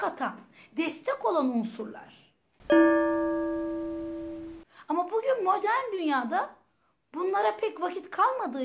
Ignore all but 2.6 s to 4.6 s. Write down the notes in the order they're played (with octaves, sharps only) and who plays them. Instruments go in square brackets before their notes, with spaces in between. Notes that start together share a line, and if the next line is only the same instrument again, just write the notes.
[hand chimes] E4 D5